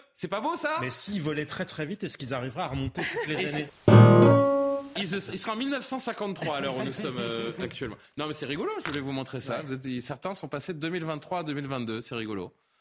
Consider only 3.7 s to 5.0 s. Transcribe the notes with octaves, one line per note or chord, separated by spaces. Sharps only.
A#2 D#3 F3 G3 G#3
C#4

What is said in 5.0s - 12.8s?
il, sera en 1953 à l'heure où nous sommes euh, actuellement. Non mais c'est rigolo, je voulais vous montrer ça. Vous êtes, certains sont passés de 2023 à 2022, c'est rigolo.